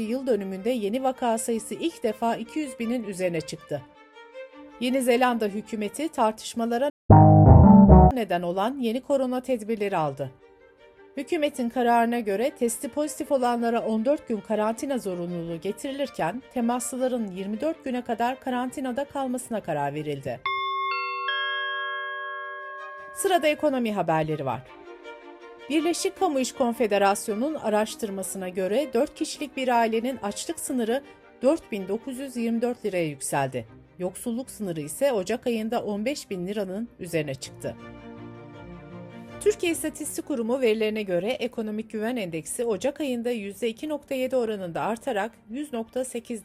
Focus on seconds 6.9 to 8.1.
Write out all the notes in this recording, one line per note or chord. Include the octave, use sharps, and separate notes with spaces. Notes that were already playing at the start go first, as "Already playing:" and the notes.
G#2 D#3
G#1 E2 A2 C3
G3 A3
C#2 D#3 F3 F#3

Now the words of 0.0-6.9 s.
yıl dönümünde yeni vaka sayısı ilk defa 200 binin üzerine çıktı. Yeni Zelanda hükümeti tartışmalara